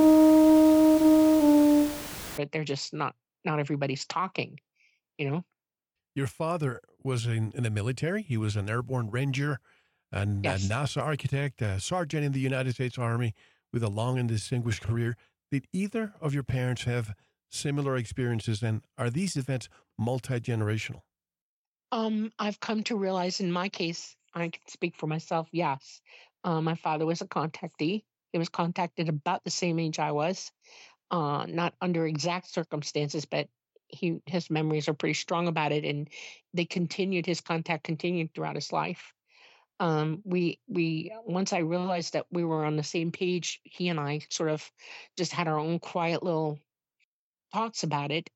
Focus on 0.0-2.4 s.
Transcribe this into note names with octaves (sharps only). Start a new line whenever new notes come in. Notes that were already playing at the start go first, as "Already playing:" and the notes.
Already playing: D#4
D#4
D4